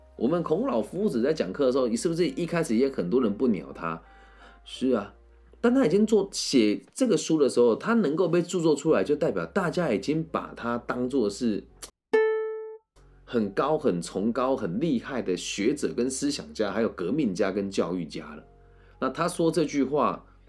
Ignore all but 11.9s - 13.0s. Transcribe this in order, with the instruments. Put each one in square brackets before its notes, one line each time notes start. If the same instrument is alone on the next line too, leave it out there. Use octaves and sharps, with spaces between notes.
[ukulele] A4